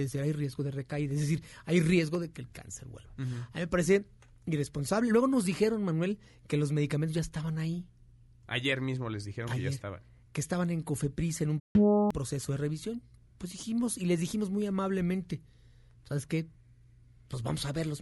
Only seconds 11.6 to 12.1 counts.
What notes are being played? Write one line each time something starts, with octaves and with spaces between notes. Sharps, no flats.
G#3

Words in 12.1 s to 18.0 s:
proceso de revisión. Pues dijimos, y les dijimos muy amablemente, ¿sabes qué? Pues vamos a ver los